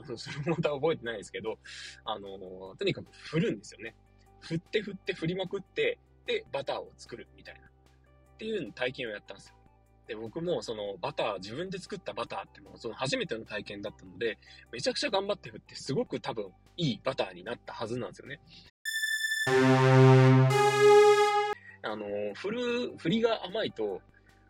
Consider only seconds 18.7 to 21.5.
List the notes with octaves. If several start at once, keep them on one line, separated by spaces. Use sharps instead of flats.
A6
C3
G#4